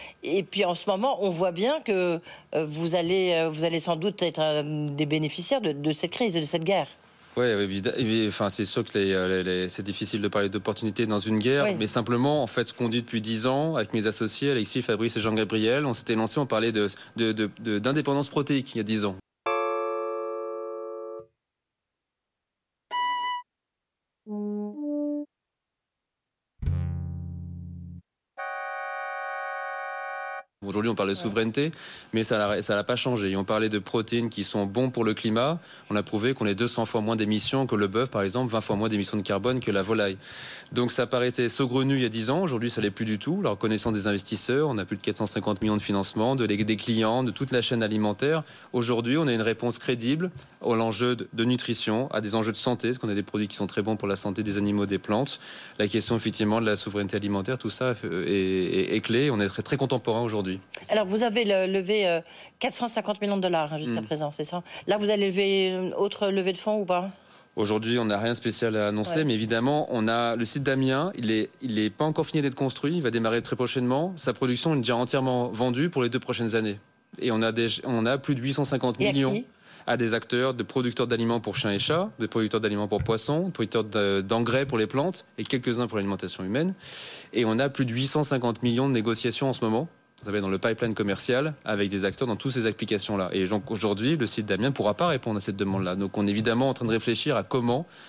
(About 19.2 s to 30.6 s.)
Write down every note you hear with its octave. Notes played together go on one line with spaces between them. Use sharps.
F4 A4 C#5 D6 E6
B5
G#3
D4
F2 C#3
C#5 D#5 F#5 G5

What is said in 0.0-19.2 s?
Et puis en ce moment, on voit bien que euh, vous allez, vous allez sans doute être des bénéficiaires de cette crise de cette guerre. Oui, enfin, c'est sûr que les, c'est difficile de parler d'opportunités dans une guerre, mais simplement, en fait, ce qu'on dit depuis dix ans avec mes associés, Alexis, Fabrice et Jean-Gabriel, on s'était lancé, on parlait de, d'indépendance protéique il y a dix ans.